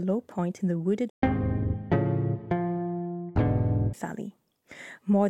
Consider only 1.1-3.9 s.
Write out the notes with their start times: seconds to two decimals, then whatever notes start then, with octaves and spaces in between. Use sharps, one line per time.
1.23 E1 D#2 G#2 C4
1.92 A2 C#3 F3
2.51 F3
3.36 E1 G#2 B2 D3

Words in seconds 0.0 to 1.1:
low point in the wooded